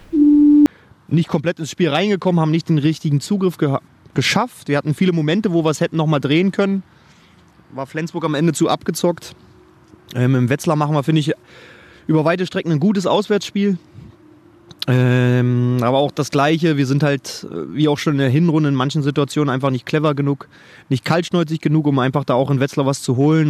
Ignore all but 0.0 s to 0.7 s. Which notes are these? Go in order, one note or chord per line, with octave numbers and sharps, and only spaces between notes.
E4
D4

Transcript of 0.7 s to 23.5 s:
nicht komplett ins Spiel reingekommen, haben nicht den richtigen Zugriff gehabt geschafft. Wir hatten viele Momente, wo wir es hätten noch mal drehen können. War Flensburg am Ende zu abgezockt. Ähm, Im Wetzlar machen wir, finde ich, über weite Strecken ein gutes Auswärtsspiel. Ähm, aber auch das Gleiche, wir sind halt, äh, wie auch schon in der Hinrunde, in manchen Situationen einfach nicht clever genug, nicht kaltschnäuzig genug, um einfach da auch in Wetzlar was zu holen.